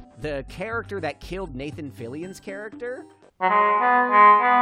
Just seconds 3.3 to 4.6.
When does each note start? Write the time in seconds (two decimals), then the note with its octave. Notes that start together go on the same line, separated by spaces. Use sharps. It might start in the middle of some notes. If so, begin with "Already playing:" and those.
3.41 F#3
3.50 G#3
3.80 B3
4.10 G#3
4.41 B3